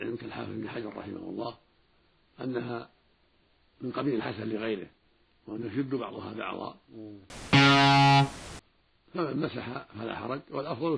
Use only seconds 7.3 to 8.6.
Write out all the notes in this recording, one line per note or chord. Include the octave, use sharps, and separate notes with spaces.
C#3